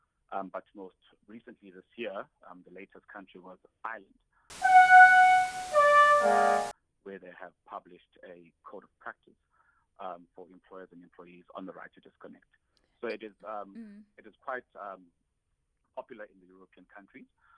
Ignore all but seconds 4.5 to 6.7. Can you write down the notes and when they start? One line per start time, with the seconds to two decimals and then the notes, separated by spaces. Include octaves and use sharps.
4.63 F#5
5.72 D5
6.21 G#3 A#3 D5 F#5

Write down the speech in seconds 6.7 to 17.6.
where they have published a code of practice um, for employers and employees on the right to disconnect. So it is um, mm. it is quite um, popular in the European countries,